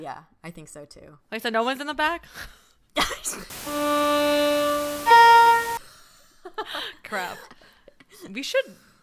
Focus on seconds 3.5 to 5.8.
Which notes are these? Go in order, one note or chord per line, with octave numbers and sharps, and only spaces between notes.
D4
A#4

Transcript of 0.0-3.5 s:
Yeah, I think so too. Like so, no one's in the back.